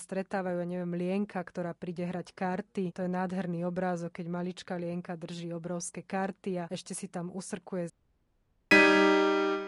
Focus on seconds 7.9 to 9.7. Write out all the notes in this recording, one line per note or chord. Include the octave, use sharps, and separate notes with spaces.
G3 D#4 G#6 B6 D#7